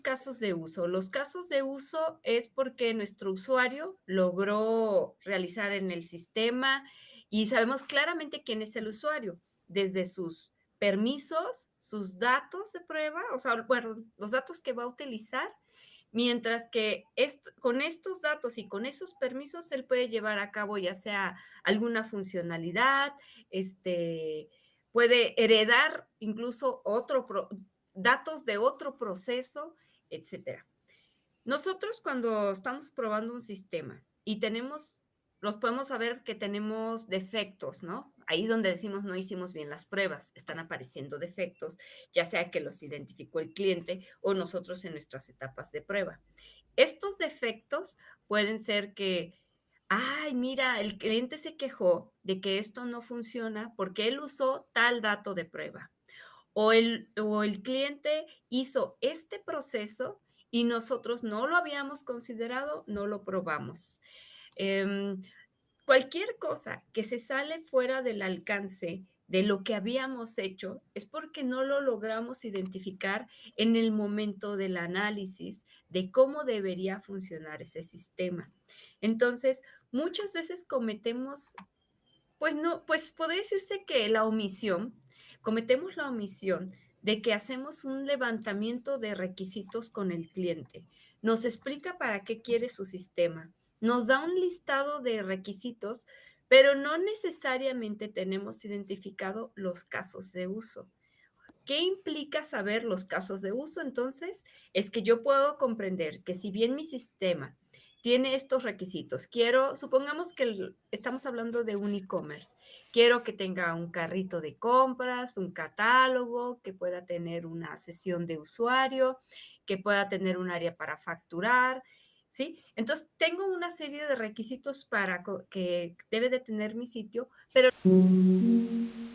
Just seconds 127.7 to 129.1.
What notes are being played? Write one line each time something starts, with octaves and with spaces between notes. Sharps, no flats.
F#3
A#3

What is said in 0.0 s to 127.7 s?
casos de uso? Los casos de uso es porque nuestro usuario logró realizar en el sistema y sabemos claramente quién es el usuario, desde sus permisos, sus datos de prueba, o sea, bueno, los datos que va a utilizar, mientras que con estos datos y con esos permisos él puede llevar a cabo ya sea alguna funcionalidad, este, puede heredar incluso otro datos de otro proceso, etcétera. Nosotros cuando estamos probando un sistema y tenemos los podemos saber que tenemos defectos, ¿no? Ahí es donde decimos no hicimos bien las pruebas, están apareciendo defectos, ya sea que los identificó el cliente o nosotros en nuestras etapas de prueba. Estos defectos pueden ser que, ay, mira, el cliente se quejó de que esto no funciona porque él usó tal dato de prueba. O el, o el cliente hizo este proceso y nosotros no lo habíamos considerado, no lo probamos. Em, cualquier cosa que se sale fuera del alcance de lo que habíamos hecho es porque no lo logramos identificar en el momento del análisis de cómo debería funcionar ese sistema. Entonces, muchas veces cometemos, pues no, pues podría decirse que la omisión, cometemos la omisión de que hacemos un levantamiento de requisitos con el cliente. Nos explica para qué quiere su sistema, nos da un listado de requisitos, pero no necesariamente tenemos identificado los casos de uso. ¿Qué implica saber los casos de uso? Entonces, es que yo puedo comprender que si bien mi sistema tiene estos requisitos, quiero, supongamos que estamos hablando de un e-commerce, quiero que tenga un carrito de compras, un catálogo, que pueda tener una sesión de usuario, que pueda tener un área para facturar, ¿sí? Entonces, tengo una serie de requisitos para que debe de tener mi sitio, pero